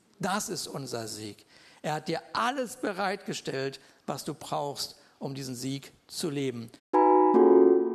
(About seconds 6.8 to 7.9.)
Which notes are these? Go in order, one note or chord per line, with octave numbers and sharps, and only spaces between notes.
D#4 F#4 B4 G#5 A#5 B5
A#3 C#4 F4 F#4 G#4 A4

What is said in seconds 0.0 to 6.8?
Das ist unser Sieg. Er hat dir alles bereitgestellt, was du brauchst, um diesen Sieg zu leben.